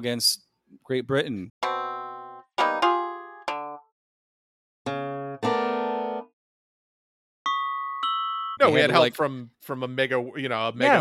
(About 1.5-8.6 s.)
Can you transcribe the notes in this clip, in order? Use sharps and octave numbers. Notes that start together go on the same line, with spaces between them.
B2 C4
G3 A#3 B3 D#4
F4 G4 G#4
D3
C#3
A3 B3 D4 A#4
C#6 D#6 B6
E6 F#7 G7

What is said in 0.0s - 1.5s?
against Great Britain.